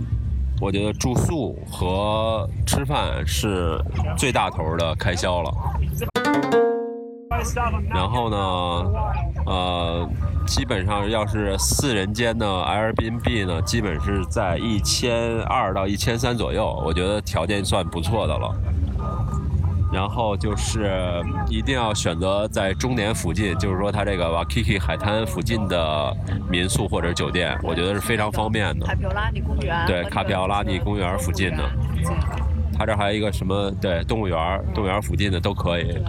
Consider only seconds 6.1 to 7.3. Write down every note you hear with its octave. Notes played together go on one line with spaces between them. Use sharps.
B3
D4
C#3
C4
A#3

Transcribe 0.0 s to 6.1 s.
我觉得住宿和吃饭是最大头的开销了。